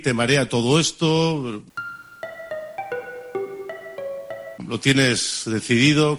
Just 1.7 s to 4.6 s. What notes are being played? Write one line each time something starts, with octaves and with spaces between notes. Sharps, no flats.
F6
E5
D#5
G5
B4
G4
E5
C#5
E5